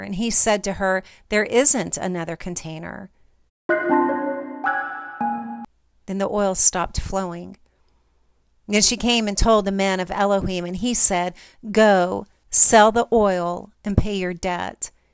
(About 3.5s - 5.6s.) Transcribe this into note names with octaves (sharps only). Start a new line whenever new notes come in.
F4 D#5 F#6 G6 A#6 C7
C4 D4 A5 C6 A#6
C#5
G5 G#5 D6 E6 F#6 G#6
A#3 G#5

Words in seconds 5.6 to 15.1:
Then the oil stopped flowing. Then she came and told the man of Elohim, and he said, Go, sell the oil and pay your debt,